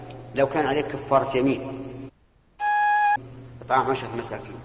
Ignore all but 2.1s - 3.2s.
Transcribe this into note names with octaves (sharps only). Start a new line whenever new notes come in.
G#5